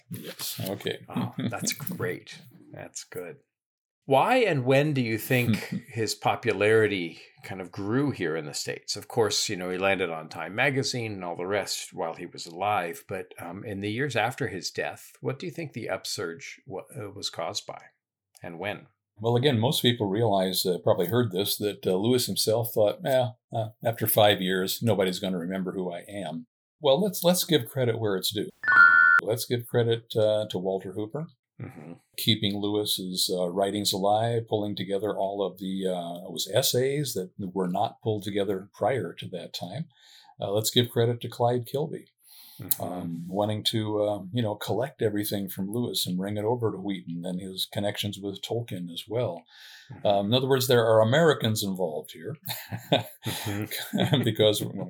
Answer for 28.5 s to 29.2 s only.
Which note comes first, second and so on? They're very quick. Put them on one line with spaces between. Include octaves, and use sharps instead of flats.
A6 F#6 C#6 F6